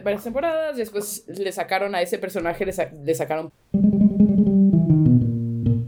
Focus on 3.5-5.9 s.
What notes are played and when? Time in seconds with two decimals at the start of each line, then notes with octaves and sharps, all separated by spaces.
3.74 G3
3.84 G#3
3.93 G3
4.01 G#3
4.10 G3
4.20 G#3
4.29 G3
4.38 G#3
4.46 G3
4.73 E3
4.90 D#3
5.06 B2
5.21 A#2
5.66 A#2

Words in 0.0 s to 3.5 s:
varias temporadas, después le sacaron a ese personaje, le, sa- le sacaron